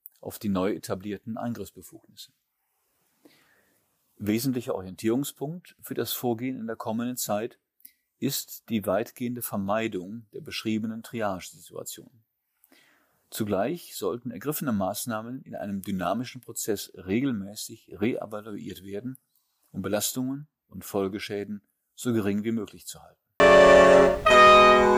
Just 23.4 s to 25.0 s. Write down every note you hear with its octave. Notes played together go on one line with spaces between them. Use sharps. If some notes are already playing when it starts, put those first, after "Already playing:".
Already playing: C#3 F#3 A3 D5
B2 G#3 D#5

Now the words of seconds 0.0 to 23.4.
auf die neu etablierten Eingriffsbefugnisse. Wesentlicher Orientierungspunkt für das Vorgehen in der kommenden Zeit ist die weitgehende Vermeidung der beschriebenen Triage-Situation. Zugleich sollten ergriffene Maßnahmen in einem dynamischen Prozess regelmäßig reevaluiert werden, um Belastungen und Folgeschäden so gering wie möglich zu halten.